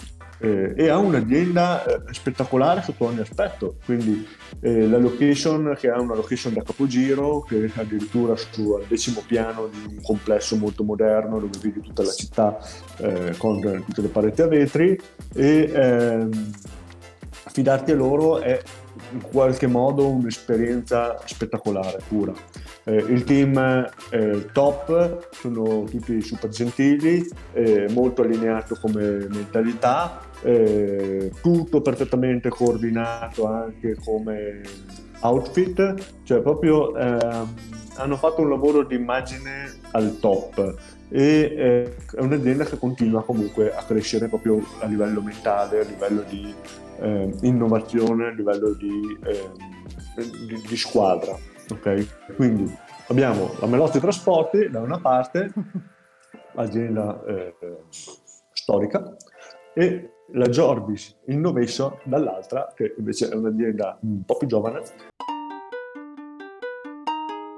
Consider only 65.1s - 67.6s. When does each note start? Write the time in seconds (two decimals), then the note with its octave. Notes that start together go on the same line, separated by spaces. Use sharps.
65.20 B5
65.28 D4 A#5
65.50 G4
65.72 B4
65.95 D4
66.17 D4
66.40 G4
66.62 B4
66.85 D4
67.07 D#4 A#5
67.29 G#4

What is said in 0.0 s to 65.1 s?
eh, e ha un'azienda eh, spettacolare sotto ogni aspetto, quindi eh, la location che ha una location da capogiro, che è addirittura su, al decimo piano di un complesso molto moderno dove vedi tutta la città eh, con tutte le pareti a vetri. E ehm, affidarti a loro è in qualche modo un'esperienza spettacolare, pura. Eh, il team eh, top, sono tutti super gentili, eh, molto allineato come mentalità, tutto perfettamente coordinato anche come outfit, cioè proprio ehm, hanno fatto un lavoro di immagine al top e eh, è un'azienda che continua comunque a crescere proprio a livello mentale, a livello di eh, innovazione, a livello di, eh, di, di squadra. Okay? Quindi abbiamo la Melotti Trasporti da una parte, azienda eh, storica, e la Jorbis Innovation dall'altra, che invece è un'azienda un po' più giovane,